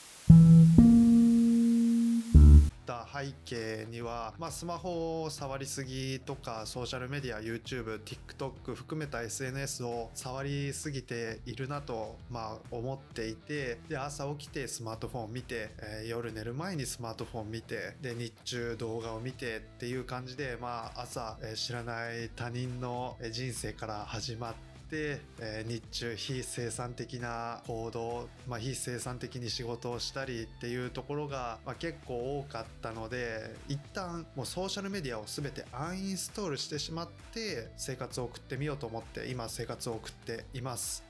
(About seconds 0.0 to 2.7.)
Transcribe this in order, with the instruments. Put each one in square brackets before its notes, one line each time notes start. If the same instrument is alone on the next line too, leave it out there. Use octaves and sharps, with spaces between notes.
[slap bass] E3
A#3
D2